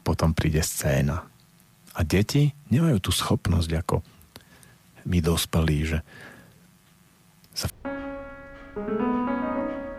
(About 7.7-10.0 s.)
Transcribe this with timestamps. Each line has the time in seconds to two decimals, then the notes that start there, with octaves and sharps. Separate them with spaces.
7.85 C#4
8.76 G#3
8.88 A3
8.99 B3
9.27 C#4
9.42 D#4
9.56 C#4